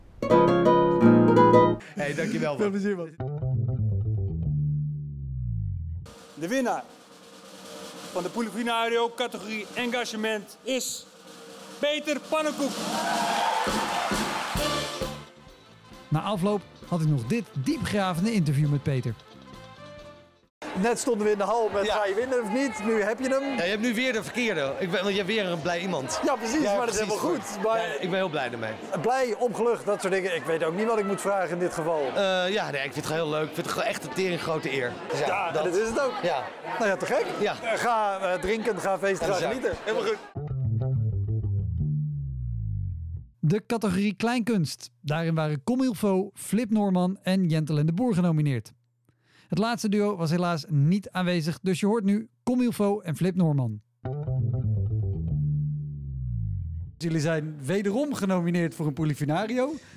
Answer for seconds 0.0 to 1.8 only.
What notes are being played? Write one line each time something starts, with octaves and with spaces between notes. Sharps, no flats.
C#5
C#3 F3 G#3 B4 D#5
C#5 F5
B4 D#5
A#2 F3 G#3 D#4
A#4
G#4 B4
B4 D#5